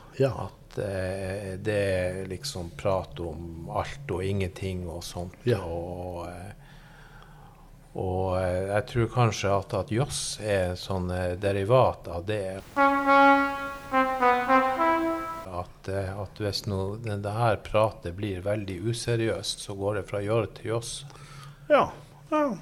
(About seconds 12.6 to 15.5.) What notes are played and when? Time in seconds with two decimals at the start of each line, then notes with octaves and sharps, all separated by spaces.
12.77 C#4
13.06 C#4
13.93 C4
14.21 B3
14.49 C4
14.78 E4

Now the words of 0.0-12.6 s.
ja. At uh, det er liksom prat om alt og ingenting og sånt. Ja. og og eh, jeg tror kanskje at, at Joss er en sånn eh, derivat av det.